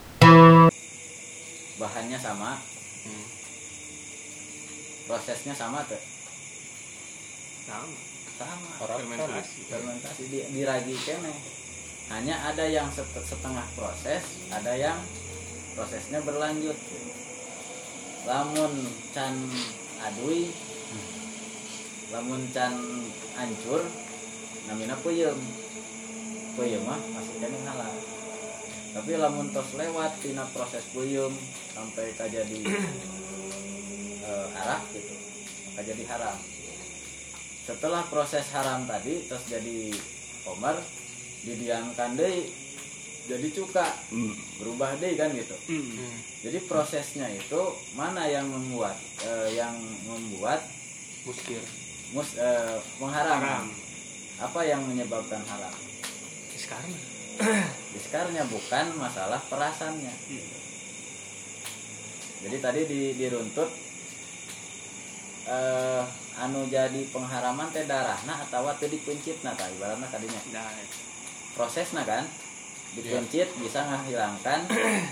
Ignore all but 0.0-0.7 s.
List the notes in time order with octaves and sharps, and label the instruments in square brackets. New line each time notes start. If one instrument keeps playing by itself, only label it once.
[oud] E3